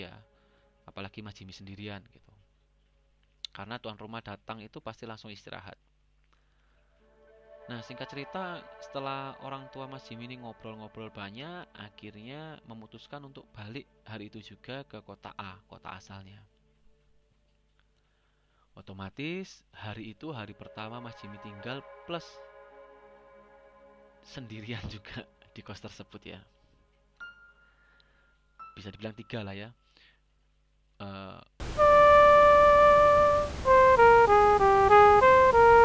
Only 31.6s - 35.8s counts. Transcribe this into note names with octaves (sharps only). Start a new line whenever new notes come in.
D5
C5
A#4
G#4
G4
G#4
C5
A#4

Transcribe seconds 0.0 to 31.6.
ya apalagi Mas Jimmy sendirian gitu. Karena tuan rumah datang itu pasti langsung istirahat Nah, singkat cerita, setelah orang tua Mas Jimmy ini ngobrol-ngobrol banyak, akhirnya memutuskan untuk balik hari itu juga ke kota A, kota asalnya. Otomatis, hari itu hari pertama Mas Jimmy tinggal plus sendirian juga. di kos tersebut ya bisa dibilang tiga lah ya uh,